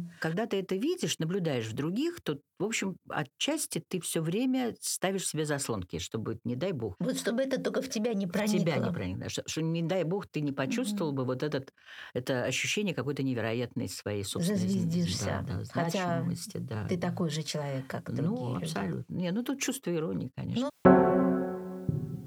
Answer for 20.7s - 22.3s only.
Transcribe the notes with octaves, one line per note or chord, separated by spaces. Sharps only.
F#3 C4 A4 C#5 E5 F#5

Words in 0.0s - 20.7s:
Когда ты это видишь, наблюдаешь в других, то, в общем, отчасти ты все время ставишь себе заслонки, чтобы, не дай бог, Вот чтобы это только в тебя не в проникло. тебя не проникло. Что, что, не дай бог, ты не почувствовал бы вот этот, это ощущение какой-то невероятной своей собственной Зазвездишься. Да, да, Хотя значимости, да. Ты такой же человек, как другие Ну, люди. абсолютно. Не, ну тут чувство иронии, конечно.